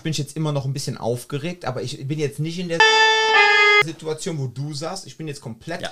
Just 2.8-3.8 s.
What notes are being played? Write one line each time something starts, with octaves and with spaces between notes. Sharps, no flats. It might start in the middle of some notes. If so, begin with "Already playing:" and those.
Already playing: A4
G#4